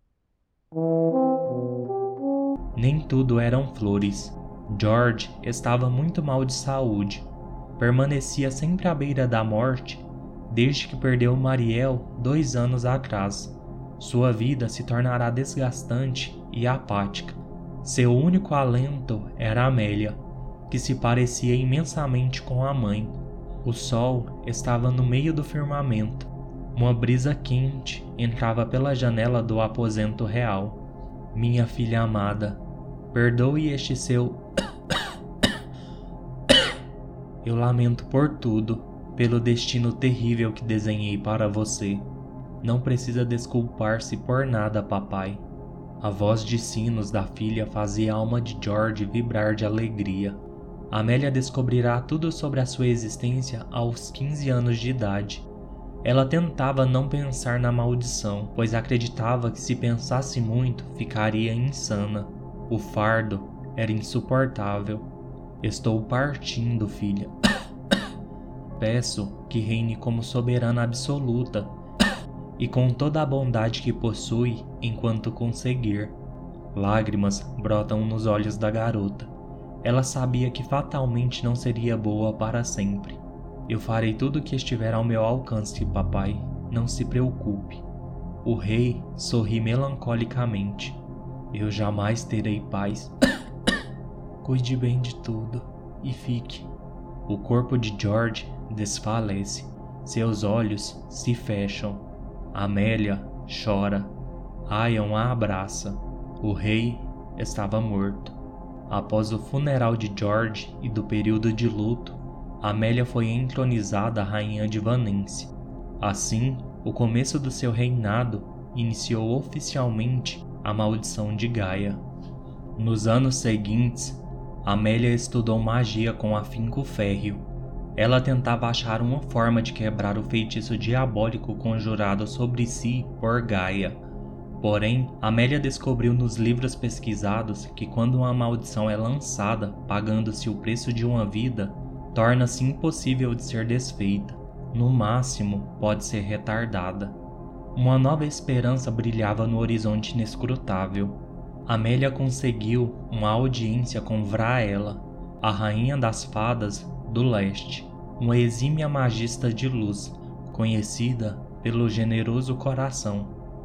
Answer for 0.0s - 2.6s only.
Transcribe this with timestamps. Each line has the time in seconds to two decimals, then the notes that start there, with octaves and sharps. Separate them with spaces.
0.74 E3
1.12 C4
1.47 B2
1.87 G4
2.20 C#4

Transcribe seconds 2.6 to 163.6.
nem tudo eram flores. George estava muito mal de saúde. Permanecia sempre à beira da morte desde que perdeu Mariel dois anos atrás. Sua vida se tornará desgastante e apática. Seu único alento era Amélia, que se parecia imensamente com a mãe. O sol estava no meio do firmamento. Uma brisa quente entrava pela janela do aposento real. Minha filha amada, perdoe este seu. Eu lamento por tudo, pelo destino terrível que desenhei para você. Não precisa desculpar-se por nada, papai. A voz de sinos da filha fazia a alma de George vibrar de alegria. Amélia descobrirá tudo sobre a sua existência aos 15 anos de idade. Ela tentava não pensar na maldição, pois acreditava que se pensasse muito ficaria insana. O fardo era insuportável. Estou partindo, filha. Peço que reine como soberana absoluta e com toda a bondade que possui enquanto conseguir. Lágrimas brotam nos olhos da garota. Ela sabia que fatalmente não seria boa para sempre. Eu farei tudo o que estiver ao meu alcance, papai. Não se preocupe. O rei sorri melancolicamente. Eu jamais terei paz. Cuide bem de tudo e fique. O corpo de George desfalece. Seus olhos se fecham. Amélia chora. Ian a abraça. O rei estava morto. Após o funeral de George e do período de luto, Amélia foi entronizada rainha de Vanense. Assim, o começo do seu reinado iniciou oficialmente a maldição de Gaia. Nos anos seguintes, Amélia estudou magia com afinco férreo. Ela tentava achar uma forma de quebrar o feitiço diabólico conjurado sobre si por Gaia. Porém, Amélia descobriu nos livros pesquisados que quando uma maldição é lançada pagando-se o preço de uma vida, torna-se impossível de ser desfeita. No máximo, pode ser retardada. Uma nova esperança brilhava no horizonte inescrutável. Amélia conseguiu uma audiência com Vraela, a rainha das fadas do leste, uma exímia magista de luz, conhecida pelo generoso coração.